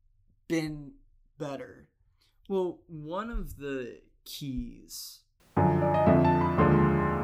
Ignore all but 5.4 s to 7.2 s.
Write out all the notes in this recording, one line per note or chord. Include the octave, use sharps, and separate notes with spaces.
F#2 D3 F3
D5
D#5
F2 D3 F3 E5
A5
B5
D#2 D3 F3 G#3 C6